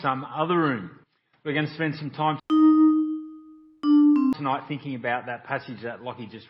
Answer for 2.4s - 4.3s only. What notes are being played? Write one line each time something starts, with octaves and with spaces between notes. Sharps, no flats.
D#4
D4
C4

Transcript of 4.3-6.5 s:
tonight thinking about that passage that Lockie just